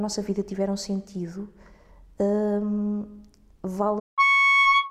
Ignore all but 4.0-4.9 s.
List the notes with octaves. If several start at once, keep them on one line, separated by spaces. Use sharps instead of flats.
C#6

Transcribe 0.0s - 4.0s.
a nossa vida tiver um sentido, hum, vale